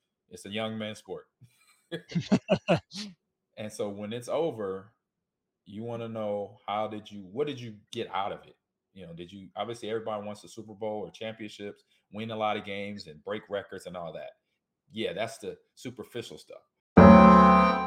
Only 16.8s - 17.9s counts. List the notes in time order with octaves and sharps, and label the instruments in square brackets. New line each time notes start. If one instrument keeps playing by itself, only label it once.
[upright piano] D2 F#3 [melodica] B3 C4 G5